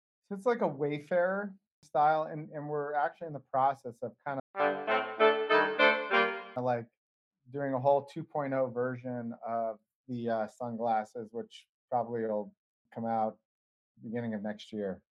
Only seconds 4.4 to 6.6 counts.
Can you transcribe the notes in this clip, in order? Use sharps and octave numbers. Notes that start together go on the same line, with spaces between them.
G2 D3 G3
A2 A3 C4
A2 A3 D4 A4
G2 D#3 A3 D#4 A4
A3 D4 A4 C5
G3 A#3 F4